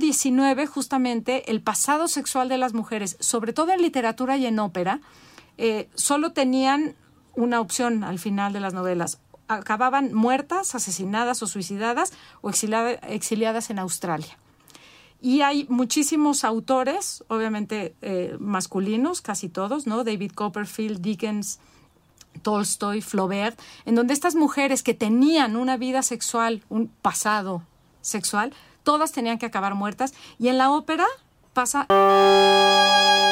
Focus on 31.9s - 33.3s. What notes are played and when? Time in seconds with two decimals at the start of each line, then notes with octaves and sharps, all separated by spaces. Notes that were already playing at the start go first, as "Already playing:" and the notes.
Already playing: G3 G4
32.15 G#5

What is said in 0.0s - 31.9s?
XIX, justamente, el pasado sexual de las mujeres, sobre todo en literatura y en ópera, eh, solo tenían una opción al final de las novelas. Acababan muertas, asesinadas o suicidadas o exiliadas en Australia. Y hay muchísimos autores, obviamente eh, masculinos, casi todos, ¿no? David Copperfield, Dickens, Tolstoy, Flaubert, en donde estas mujeres que tenían una vida sexual, un pasado sexual, todas tenían que acabar muertas. Y en la ópera pasa